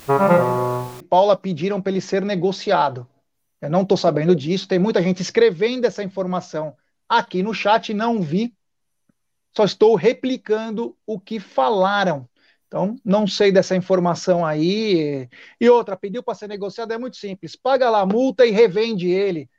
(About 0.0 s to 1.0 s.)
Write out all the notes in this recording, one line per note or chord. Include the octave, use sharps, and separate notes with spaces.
C#3
G3
F3
B2